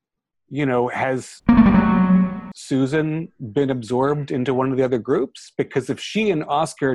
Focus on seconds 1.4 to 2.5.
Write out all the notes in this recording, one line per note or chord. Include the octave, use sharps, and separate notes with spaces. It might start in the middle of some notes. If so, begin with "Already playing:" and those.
A#3
A3
G3
F#3